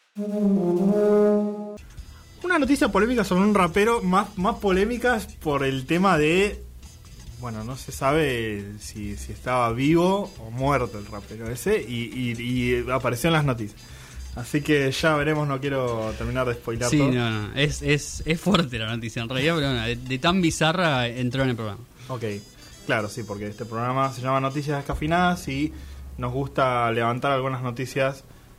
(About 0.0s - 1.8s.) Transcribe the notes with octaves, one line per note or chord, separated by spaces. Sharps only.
G#3
G#3
G3
F3
G3
G#3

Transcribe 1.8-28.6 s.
una noticia polémica sobre un rapero, más, más polémicas por el tema de, bueno, no se sabe si, si estaba vivo o muerto el rapero ese y, y- y apareció en las noticias. Así que ya veremos, no quiero terminar de spoiler Sí, todo. no, no. Es, es, es fuerte la noticia en realidad, pero bueno, de, de tan bizarra entró en el programa. Ok, claro, sí, porque este programa se llama Noticias Descafinadas y nos gusta levantar algunas noticias